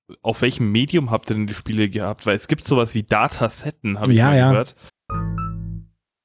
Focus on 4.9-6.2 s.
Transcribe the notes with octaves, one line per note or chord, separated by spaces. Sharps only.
G#1 G#2 E3 D#6
E6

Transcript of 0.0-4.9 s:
auf welchem Medium habt ihr denn die Spiele gehabt? Weil es gibt sowas wie Datasetten, habe ich Ja, mal ja. gehört.